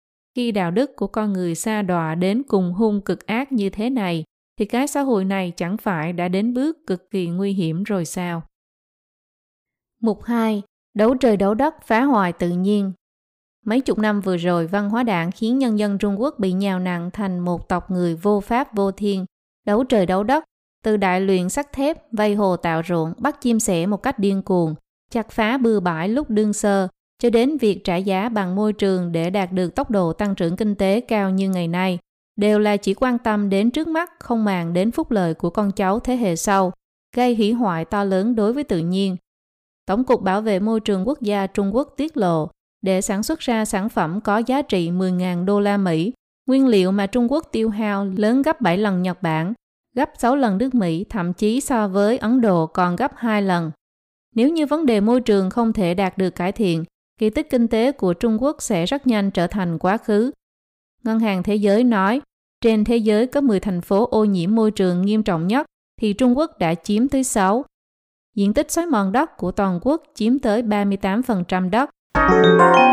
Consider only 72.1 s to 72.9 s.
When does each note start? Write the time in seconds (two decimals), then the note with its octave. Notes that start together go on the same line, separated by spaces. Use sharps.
72.15 G1 C#4 D#4 D#5 A5
72.28 F#3 F#4 A4
72.44 F3 G4
72.59 F4 C5 F#5 A#5
72.74 B3 G5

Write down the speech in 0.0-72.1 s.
Khi đạo đức của con người xa đọa đến cùng hung cực ác như thế này, thì cái xã hội này chẳng phải đã đến bước cực kỳ nguy hiểm rồi sao? Mục 2. Đấu trời đấu đất phá hoại tự nhiên Mấy chục năm vừa rồi, văn hóa đảng khiến nhân dân Trung Quốc bị nhào nặng thành một tộc người vô pháp vô thiên, đấu trời đấu đất, từ đại luyện sắt thép, vây hồ tạo ruộng, bắt chim sẻ một cách điên cuồng, chặt phá bừa bãi lúc đương sơ, cho đến việc trả giá bằng môi trường để đạt được tốc độ tăng trưởng kinh tế cao như ngày nay, đều là chỉ quan tâm đến trước mắt, không màng đến phúc lợi của con cháu thế hệ sau, gây hủy hoại to lớn đối với tự nhiên. Tổng cục Bảo vệ Môi trường Quốc gia Trung Quốc tiết lộ, để sản xuất ra sản phẩm có giá trị 10.000 đô la Mỹ, nguyên liệu mà Trung Quốc tiêu hao lớn gấp 7 lần Nhật Bản, gấp 6 lần nước Mỹ, thậm chí so với Ấn Độ còn gấp 2 lần. Nếu như vấn đề môi trường không thể đạt được cải thiện, kỳ tích kinh tế của Trung Quốc sẽ rất nhanh trở thành quá khứ. Ngân hàng Thế giới nói, trên thế giới có 10 thành phố ô nhiễm môi trường nghiêm trọng nhất, thì Trung Quốc đã chiếm tới 6. Diện tích xói mòn đất của toàn quốc chiếm tới 38% đất,